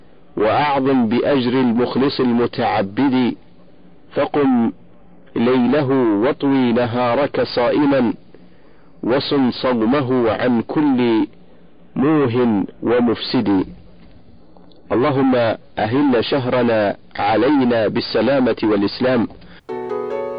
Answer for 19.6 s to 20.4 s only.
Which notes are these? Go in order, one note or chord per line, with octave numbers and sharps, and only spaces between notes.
E2 B2 F#4 A4
G#4 B4
A4 C#5